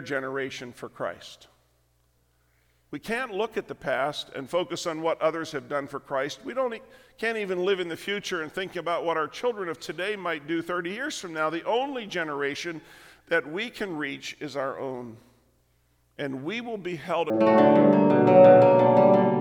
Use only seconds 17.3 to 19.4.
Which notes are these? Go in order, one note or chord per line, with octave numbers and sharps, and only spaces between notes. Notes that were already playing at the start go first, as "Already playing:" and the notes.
Already playing: A2
A3
F#4
D3
G2
A#3
B2
F#3
B2
A#3
D3
G3
D3